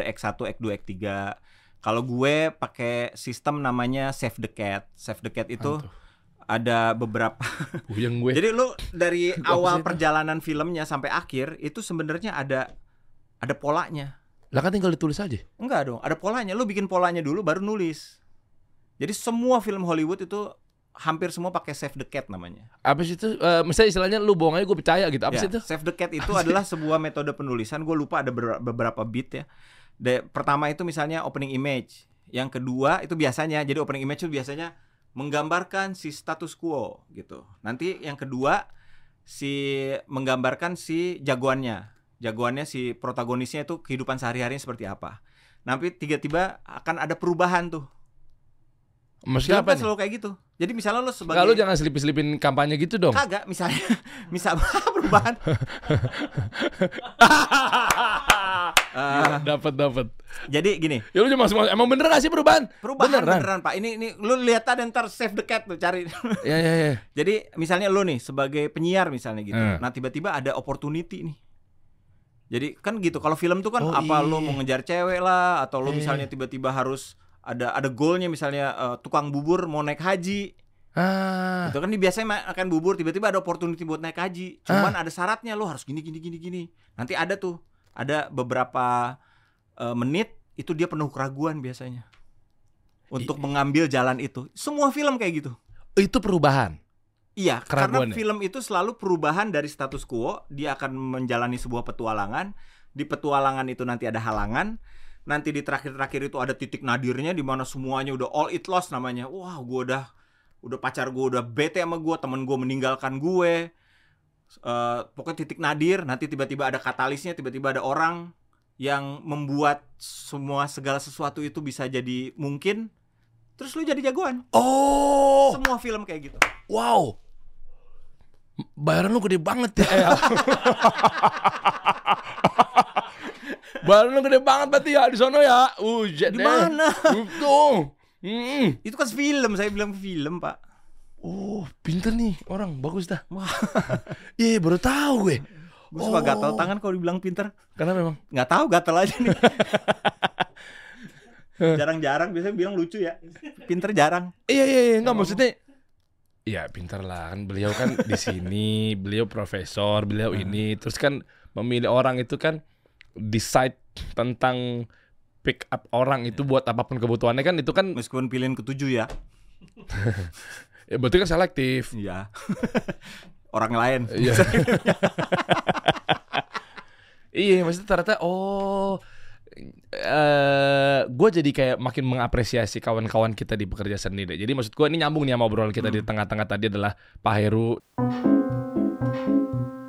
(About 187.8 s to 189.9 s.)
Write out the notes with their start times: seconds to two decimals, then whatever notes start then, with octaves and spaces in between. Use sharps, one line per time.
187.98 B2 B3
188.24 G#3 C4 C#4 E4
188.50 B2
188.76 G#3 C#4 E4
189.01 B2 C4
189.27 G#3 C#4 E4
189.53 B2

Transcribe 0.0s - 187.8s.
X1, X2, X3. Kalau gue pakai sistem namanya Save the Cat. Save the Cat itu Apaan tuh? ada beberapa. Puyeng gue. Jadi lu dari awal perjalanan filmnya sampai akhir itu sebenarnya ada ada polanya. Lah kan tinggal ditulis aja. Enggak dong, ada polanya. Lu bikin polanya dulu baru nulis. Jadi semua film Hollywood itu hampir semua pakai Save the Cat namanya. Apa sih itu? Eh, misalnya istilahnya lu bohong aja gue percaya gitu. Apa Ya, sih itu? Save the Cat itu adalah sebuah metode penulisan. Gue lupa ada ber- beberapa beat ya. De- pertama itu misalnya opening image. Yang kedua itu biasanya, jadi opening image itu biasanya menggambarkan si status quo gitu. Nanti yang kedua si menggambarkan si jagoannya. Jagoannya si protagonisnya itu kehidupan sehari-harinya seperti apa. Nanti tiba-tiba akan ada perubahan tuh. Maksudnya apa kan selalu kayak gitu. Jadi misalnya lo sebagai lu jangan selipin-selipin kampanye gitu dong. kagak misalnya misal perubahan Eh, dapat dapat. jadi gini Ya lu cuma emang bener gak sih perubahan? perubahan Beneran? beneran, pak ini ini lu lihat aja ntar save the cat tuh cari Ya ya ya. jadi misalnya lu nih sebagai penyiar misalnya gitu Hmm. nah tiba-tiba ada opportunity nih jadi kan gitu kalau film tuh kan Oh, apa iya. lu mau ngejar cewek lah atau lu Iya. misalnya tiba-tiba harus ada ada goalnya misalnya eh, tukang bubur mau naik haji. Ah. itu kan dia biasanya makan bubur tiba-tiba ada opportunity buat naik haji. Cuman ada syaratnya lo harus gini gini gini gini. Nanti ada tuh ada beberapa eh, menit itu dia penuh keraguan biasanya. Untuk mengambil jalan itu. Semua film kayak gitu. Itu perubahan. iya karena Keraguan ya? film itu selalu perubahan dari status quo. Dia akan menjalani sebuah petualangan. Di petualangan itu nanti ada halangan nanti di terakhir-terakhir itu ada titik nadirnya di mana semuanya udah all it lost namanya wah gue udah udah pacar gue udah bete sama gue temen gue meninggalkan gue Eh, pokoknya titik nadir nanti tiba-tiba ada katalisnya tiba-tiba ada orang yang membuat semua segala sesuatu itu bisa jadi mungkin terus lu jadi jagoan Oh. semua film kayak gitu Wow. Bayaran lu gede banget ya. Bayaran lu gede banget berarti ya di sono ya. Ujet Di mana? Itu. Hmm. itu kan film saya bilang film pak Oh, pinter nih orang, bagus dah. Wah. Iya, baru tahu gue. Gue suka Oh. gatal tangan kalau dibilang pinter. Karena memang Nggak tahu gatal aja nih. Jarang-jarang biasanya bilang lucu ya. Pinter jarang. Iya iya iya nggak maksudnya Ya pintar lah kan beliau kan di sini beliau profesor beliau ini terus kan memilih orang itu kan decide tentang pick up orang itu buat apa pun kebutuhannya kan itu kan Meskipun pilihan ketujuh ya. ya, berarti kan selektif Iya. Orang lain. Iya. iya, maksudnya ternyata oh eh gue jadi kayak makin mengapresiasi kawan-kawan kita di pekerja seni deh. Jadi maksud gue ini nyambung nih sama obrolan kita di tengah-tengah tadi adalah Pak Heru